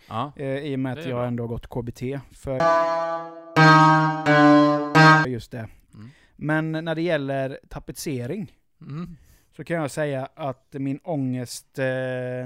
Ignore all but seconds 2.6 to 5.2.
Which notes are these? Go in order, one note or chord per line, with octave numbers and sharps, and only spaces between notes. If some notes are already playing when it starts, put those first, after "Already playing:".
Already playing: E3
D#3
D3
D#3